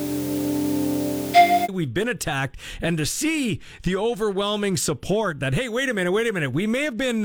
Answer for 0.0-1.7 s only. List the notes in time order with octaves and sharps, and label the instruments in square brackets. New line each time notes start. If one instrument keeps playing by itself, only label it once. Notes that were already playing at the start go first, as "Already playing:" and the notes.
Already playing: [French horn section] F2 C3 G3 D4
[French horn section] G2 G3 D4 F4 [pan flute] F5